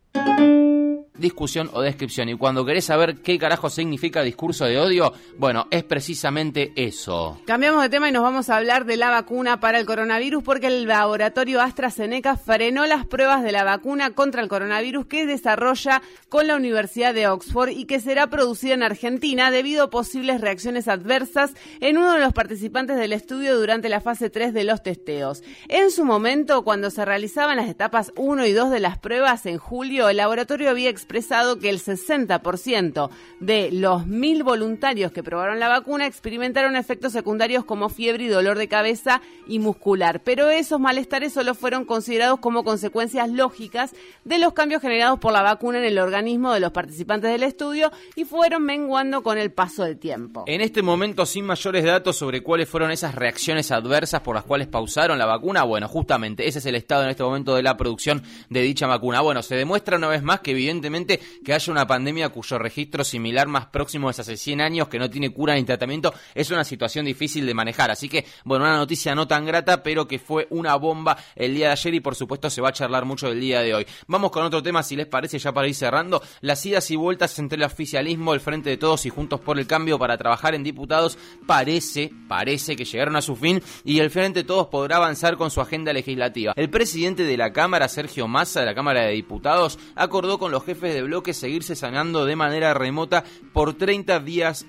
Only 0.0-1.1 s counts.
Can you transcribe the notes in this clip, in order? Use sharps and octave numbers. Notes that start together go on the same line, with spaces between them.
C#4
G#4
D4